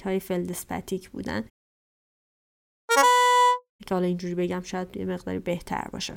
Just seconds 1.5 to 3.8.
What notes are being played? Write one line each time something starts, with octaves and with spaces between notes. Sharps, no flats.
A#4
C#4
B4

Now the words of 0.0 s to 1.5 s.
های feldspathic بودن.